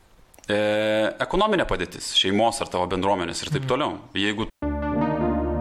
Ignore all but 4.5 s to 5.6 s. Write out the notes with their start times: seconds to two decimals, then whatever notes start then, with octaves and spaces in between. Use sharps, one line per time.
4.62 D2 D4
4.82 D4
4.91 C3 D#3 A#3
5.01 D#4
5.20 D2 F4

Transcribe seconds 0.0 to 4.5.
e, ekonominė padėtis šeimos ar tavo bendruomenės ir taip mhm. toliau. Jeigu